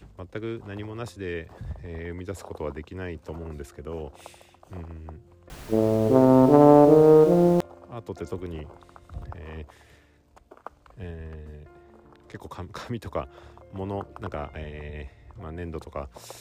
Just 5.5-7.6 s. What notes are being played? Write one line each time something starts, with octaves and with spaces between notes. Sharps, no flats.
A2
C3
D3
D#3
F3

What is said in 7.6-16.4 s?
アートって特に、えーえー、結構紙とか物なんか、えーまあ、粘土とか